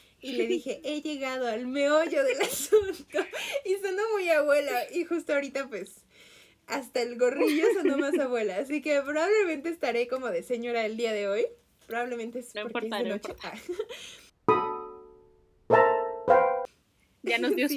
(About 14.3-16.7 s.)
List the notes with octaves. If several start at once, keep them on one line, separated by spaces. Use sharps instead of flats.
F#4 A4 B5 D#6
A4 A#4 C5 E5 A5 A#5
B4 C5 F5 G5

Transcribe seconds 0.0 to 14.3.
y le dije, he llegado al meollo del asunto, y sonó muy abuela, y justo ahorita pues, hasta el gorrillo sonó más abuela, así que probablemente estaré como de señora el día de hoy, probablemente es No porque importa, es de no noche. importa. Ah.